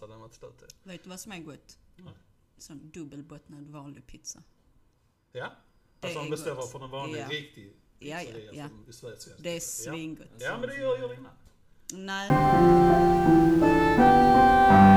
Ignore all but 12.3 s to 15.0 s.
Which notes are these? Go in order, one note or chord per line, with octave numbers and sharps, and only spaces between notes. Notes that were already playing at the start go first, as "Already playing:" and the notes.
Already playing: D3 C4 G4
F3
F4
E3
D4 A4
B3 G4
C4
G2